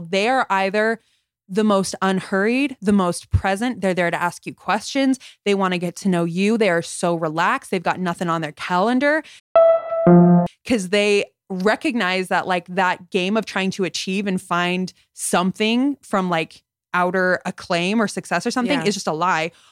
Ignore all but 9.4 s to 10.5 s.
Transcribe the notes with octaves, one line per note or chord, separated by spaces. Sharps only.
E5
F3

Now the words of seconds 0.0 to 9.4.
They are either the most unhurried, the most present. They're there to ask you questions. They want to get to know you. They are so relaxed. They've got nothing on their calendar